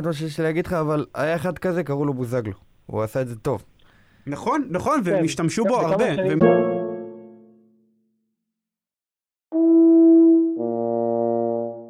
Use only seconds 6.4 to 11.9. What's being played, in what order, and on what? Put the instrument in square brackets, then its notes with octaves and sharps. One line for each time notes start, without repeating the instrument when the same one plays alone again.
[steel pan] F3 A3 A#3 C#5
[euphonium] E4
A#2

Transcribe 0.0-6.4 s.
מה שיש לי להגיד לך, אבל היה אחד כזה, קראו לו בוזגלו. הוא עשה את זה טוב. נכון, נכון, כן, והם השתמשו בו הרבה, והם